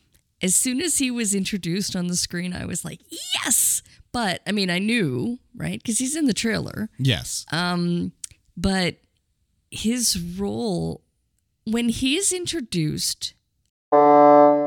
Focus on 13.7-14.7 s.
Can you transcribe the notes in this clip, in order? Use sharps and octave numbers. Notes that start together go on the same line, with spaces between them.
D3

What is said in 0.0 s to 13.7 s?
As soon as he was introduced on the screen i was like yes! But i mean i knew right? Because he's in the trailer. Yes. Um, but his role when he's introduced